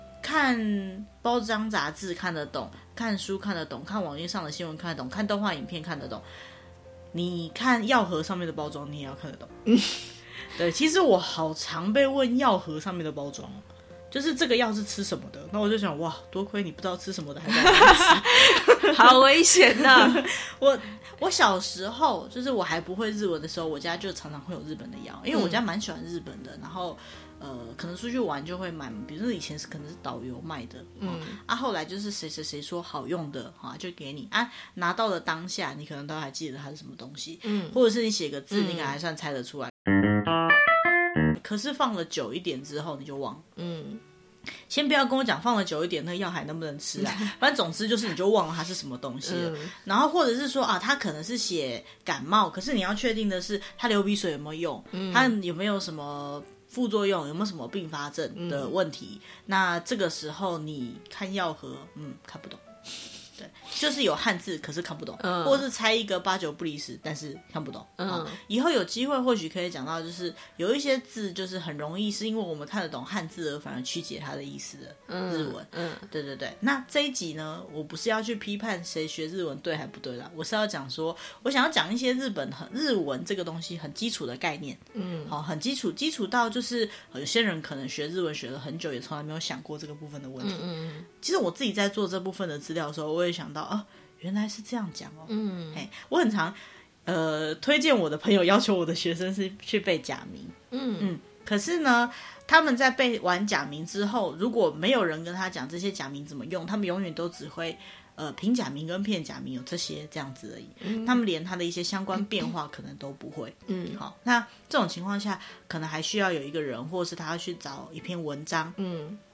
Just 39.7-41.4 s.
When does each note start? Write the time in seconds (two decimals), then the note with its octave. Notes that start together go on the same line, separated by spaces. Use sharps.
39.87 G2
40.03 G#2
40.27 E3
40.50 D5
40.67 E5
40.85 F4
41.16 D#2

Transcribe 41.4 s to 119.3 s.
嗯、可是放了久一点之后，你就忘，嗯。先不要跟我讲放了久一点，那个药还能不能吃啊？反正总之就是你就忘了它是什么东西了。嗯、然后或者是说啊，它可能是写感冒，可是你要确定的是它流鼻水有没有用，嗯、它有没有什么副作用，有没有什么并发症的问题。嗯、那这个时候你看药盒，嗯，看不懂。对，就是有汉字，可是看不懂，嗯、或是猜一个八九不离十，但是看不懂。嗯，以后有机会或许可以讲到，就是有一些字，就是很容易是因为我们看得懂汉字而反而曲解它的意思的日文。嗯，嗯对对对。那这一集呢，我不是要去批判谁学日文对还不对啦，我是要讲说，我想要讲一些日本很日文这个东西很基础的概念。嗯，好，很基础，基础到就是有些人可能学日文学了很久，也从来没有想过这个部分的问题。嗯嗯。其实我自己在做这部分的资料的时候，我。会想到哦，原来是这样讲哦。嗯，嘿，我很常呃推荐我的朋友要求我的学生是去背假名。嗯嗯，可是呢，他们在背完假名之后，如果没有人跟他讲这些假名怎么用，他们永远都只会呃平假名跟片假名有这些这样子而已。嗯，他们连他的一些相关变化可能都不会。嗯， 好，那这种情况下，可能还需要有一个人，或者是他要去找一篇文章，嗯，